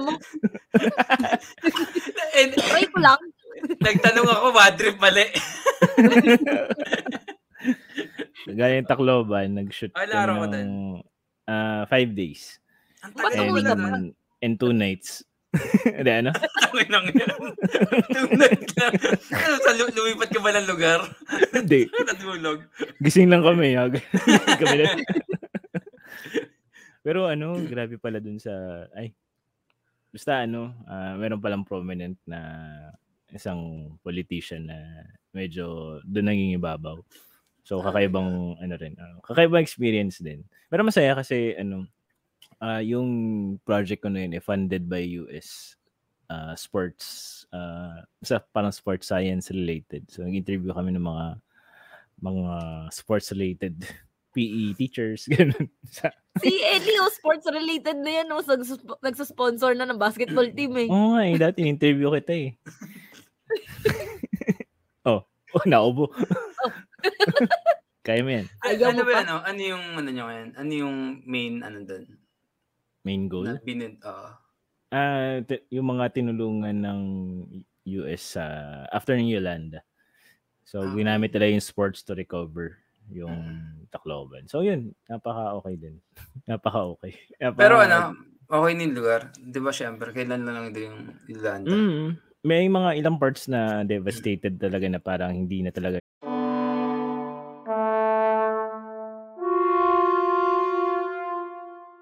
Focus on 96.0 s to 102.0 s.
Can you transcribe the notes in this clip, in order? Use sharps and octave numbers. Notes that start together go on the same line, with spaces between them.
D3 B3
A3
F4 F#4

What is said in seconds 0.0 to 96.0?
mo. And, Try ko lang. Nagtanong ako, bad trip mali. Galing Tacloban, nag-shoot Ay, laro ko ng uh, five days. Ang tagal and, ba? and two nights. Hindi, ano? Tangin nang yan. Tunad ka. Ano, sa lu- lumipat ka ba ng lugar? Hindi. Natulog. Gising lang kami. Ha? kami na. Pero ano, grabe pala dun sa, ay, basta ano, uh, meron palang prominent na isang politician na medyo doon nangingibabaw. So kakaibang ano rin, uh, kakaibang experience din. Pero masaya kasi ano, uh, yung project ko na yun, eh, funded by US uh, sports, uh, sa parang sports science related. So, nag-interview kami ng mga mga sports related PE teachers, ganun. si Eddie, oh, sports related na yan, oh, nagsusponsor na ng basketball team eh. Oo nga eh, dati interview kita eh. oh, oh, naubo. Oh. Kaya mo yan. Ayaw ano ba, ano, ano yung, ano nyo yan? Ano yung main, ano doon? main goal? Na binid, uh, uh, t- yung mga tinulungan ng US sa uh, after ng Yolanda. So, ah. ginamit nila yung sports to recover yung mm. Tacloban. So, yun. Napaka-okay din. napaka-okay. Napaka- Pero ano, okay din lugar. Di ba, syempre, kailan na lang din yung Yolanda? Mm may mga ilang parts na devastated talaga na parang hindi na talaga